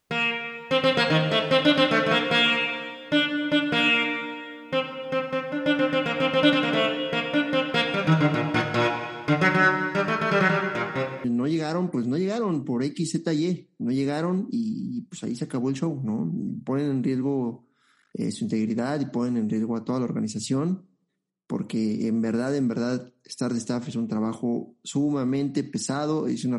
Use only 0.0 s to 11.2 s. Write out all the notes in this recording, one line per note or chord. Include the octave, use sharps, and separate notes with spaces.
A#3
C4
C4
A#3
D#3
A3
C4
D4
C4
A3
A3
A#3
A#3
D4
D4
A#3
C4
C4
C4
D4
D4
C4
C4
A#3
C4
C4
D4
C4
A#3
A3
A#3
D4
C4
A#3
G3
D#3
D3
A#2
A2
A#2
D3
F#3
F#3
G3
A3
A3
G3
F#3
G3
A#2
C3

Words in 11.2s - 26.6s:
no llegaron, pues no llegaron por X, Z, Y, no llegaron y pues ahí se acabó el show, ¿no? Ponen en riesgo eh, su integridad y ponen en riesgo a toda la organización, porque en verdad, en verdad, estar de staff es un trabajo sumamente pesado, es una